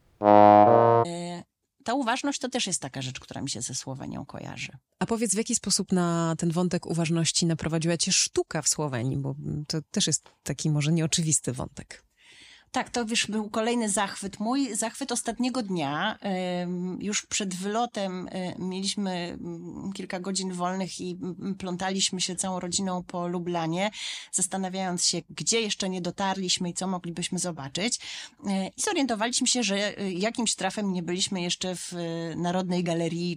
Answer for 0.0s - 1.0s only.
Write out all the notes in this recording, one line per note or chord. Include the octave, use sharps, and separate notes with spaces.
G#2
A#2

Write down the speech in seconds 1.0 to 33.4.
ta uważność to też jest taka rzecz, która mi się ze Słowenią kojarzy. A powiedz, w jaki sposób na ten wątek uważności naprowadziła cię sztuka w Słowenii, bo to też jest taki może nieoczywisty wątek. Tak, to już był kolejny zachwyt mój. Zachwyt ostatniego dnia. Już przed wylotem mieliśmy mm, kilka godzin wolnych i mm, plątaliśmy się całą rodziną po Lublanie, zastanawiając się, gdzie jeszcze nie dotarliśmy i co moglibyśmy zobaczyć. E, I zorientowaliśmy się, że e, jakimś trafem nie byliśmy jeszcze w e, Narodnej Galerii,